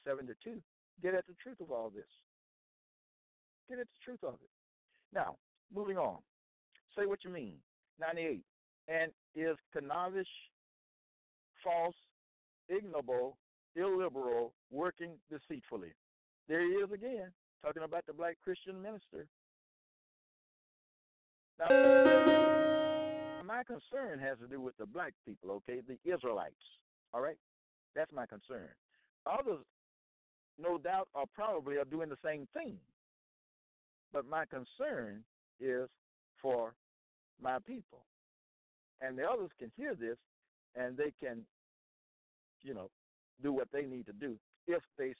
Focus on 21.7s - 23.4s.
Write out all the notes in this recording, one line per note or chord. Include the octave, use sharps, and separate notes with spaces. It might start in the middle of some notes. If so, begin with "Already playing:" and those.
Already playing: C#4 C5
C#4
D#4
D#4